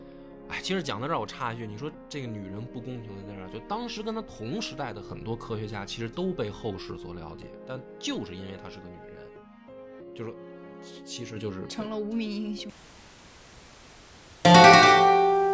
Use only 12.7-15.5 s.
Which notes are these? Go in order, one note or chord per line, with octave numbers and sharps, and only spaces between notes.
F3
F#4
G4
F#4
G4